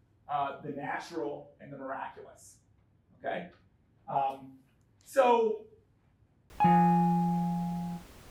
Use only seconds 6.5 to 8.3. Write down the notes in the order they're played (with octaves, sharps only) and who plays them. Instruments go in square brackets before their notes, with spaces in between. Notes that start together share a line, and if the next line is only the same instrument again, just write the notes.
[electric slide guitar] F3 G#5